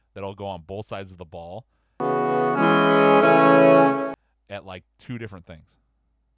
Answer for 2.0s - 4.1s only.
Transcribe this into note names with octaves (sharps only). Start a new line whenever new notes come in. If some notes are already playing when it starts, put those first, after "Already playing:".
Already playing: C#3 E3 B3 F#4
E3 G#3 C#4
C#3 E3 A3 C#4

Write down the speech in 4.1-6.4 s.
at like two different things.